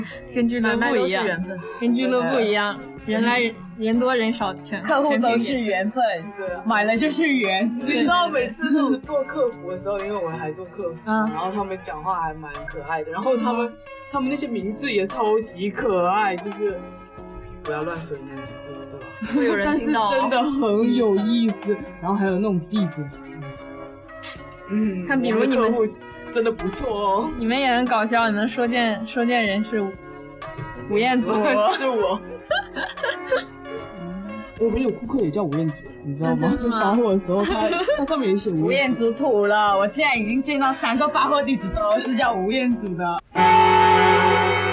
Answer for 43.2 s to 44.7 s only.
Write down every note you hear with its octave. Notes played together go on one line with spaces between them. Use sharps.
G2 F#3 G#4 A4 B4 F#5 A5